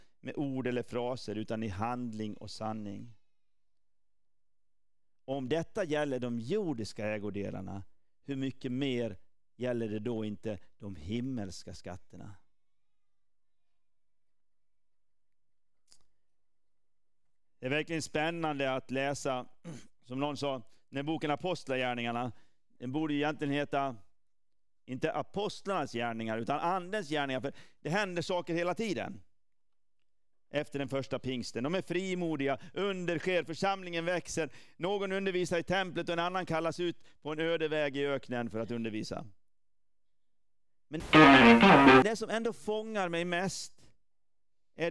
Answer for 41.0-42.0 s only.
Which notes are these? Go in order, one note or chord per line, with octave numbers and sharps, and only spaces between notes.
D#3
C#3
C3
A#2
G3
C#3
C3